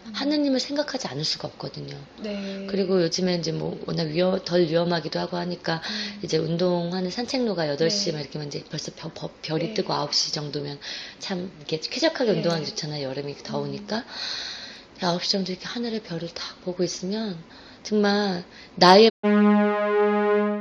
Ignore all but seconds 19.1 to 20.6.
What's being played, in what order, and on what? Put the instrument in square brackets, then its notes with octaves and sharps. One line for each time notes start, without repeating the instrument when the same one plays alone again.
[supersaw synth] G#3